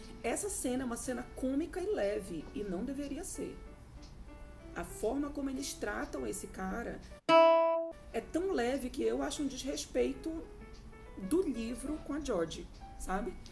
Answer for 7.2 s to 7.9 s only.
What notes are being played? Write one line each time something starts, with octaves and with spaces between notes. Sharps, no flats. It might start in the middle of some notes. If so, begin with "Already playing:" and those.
E4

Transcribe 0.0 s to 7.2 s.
essa cena é uma cena cômica e leve, e não deveria ser. A forma como eles tratam esse cara